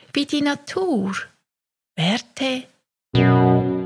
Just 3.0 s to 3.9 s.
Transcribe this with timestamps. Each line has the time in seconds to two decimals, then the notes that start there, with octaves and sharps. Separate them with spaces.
3.15 F#2 B2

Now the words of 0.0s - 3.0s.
wie die Natur, Werte,